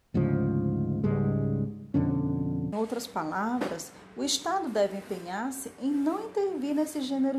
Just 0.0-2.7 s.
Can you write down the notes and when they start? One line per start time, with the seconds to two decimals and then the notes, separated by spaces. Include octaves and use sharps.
0.14 D2 G#2 C#3 F3
1.04 C#2 G#2 G3 G#3
1.94 F2 B2 D3 C#4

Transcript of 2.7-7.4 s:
outras palavras, o Estado deve empenhar-se em não intervir nesse gênero